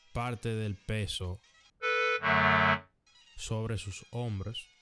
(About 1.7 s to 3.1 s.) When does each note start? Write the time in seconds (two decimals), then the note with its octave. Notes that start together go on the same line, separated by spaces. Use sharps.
1.82 A4 B4
2.20 F#2 D3 F#3 A3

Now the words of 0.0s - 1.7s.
parte del peso